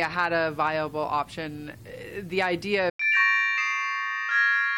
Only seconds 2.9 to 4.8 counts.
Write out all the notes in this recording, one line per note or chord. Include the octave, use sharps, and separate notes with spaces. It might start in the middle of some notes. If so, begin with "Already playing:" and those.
A6 D7
C#6 G6 A#6 F7
D#6 C7 E7
F6 G#6 A#6